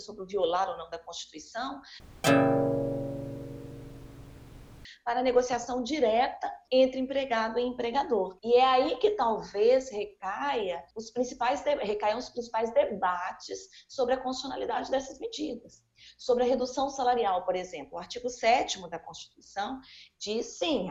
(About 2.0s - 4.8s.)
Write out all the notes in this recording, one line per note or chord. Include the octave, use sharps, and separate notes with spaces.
A#2 C#3 E3 D5 E5 G5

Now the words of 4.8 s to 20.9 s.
para a negociação direta entre empregado e empregador. E é aí que talvez recaia os principais, recaiam os principais debates sobre a constitucionalidade dessas medidas. Sobre a redução salarial, por exemplo, o artigo 7 da Constituição diz sim,